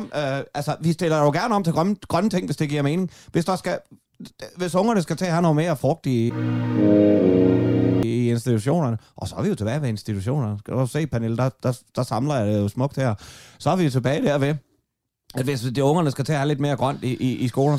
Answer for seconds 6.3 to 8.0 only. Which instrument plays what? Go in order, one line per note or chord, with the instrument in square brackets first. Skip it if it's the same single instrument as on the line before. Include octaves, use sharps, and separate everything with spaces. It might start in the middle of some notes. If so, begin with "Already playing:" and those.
Already playing: [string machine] A#2 F3 B3 D#4 A#4
[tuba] G#2
F#2
F#2